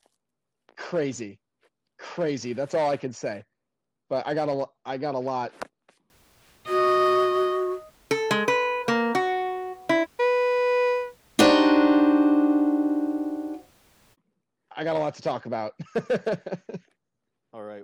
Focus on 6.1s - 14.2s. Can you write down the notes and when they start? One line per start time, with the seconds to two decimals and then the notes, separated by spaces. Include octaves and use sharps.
6.68 F#4 D#5
8.11 A4
8.31 G#3
8.48 B4
8.88 A#3
9.15 F#4
9.89 E4
10.19 B4
11.39 D4 D#4 F#4 G4 C5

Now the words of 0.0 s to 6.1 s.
crazy, crazy. That's all I can say. But I got a I got a lot.